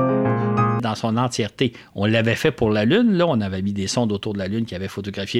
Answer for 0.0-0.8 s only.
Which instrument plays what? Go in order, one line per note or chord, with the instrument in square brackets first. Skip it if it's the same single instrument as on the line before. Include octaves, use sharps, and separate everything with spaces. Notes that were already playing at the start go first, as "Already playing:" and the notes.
Already playing: [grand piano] C3 F3 C4 D6
G#3
A#2
G#3
A#2 D#6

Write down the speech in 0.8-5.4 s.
dans son entièreté. On l'avait fait pour la Lune. Là, on avait mis des sondes autour de la Lune qui avaient photographié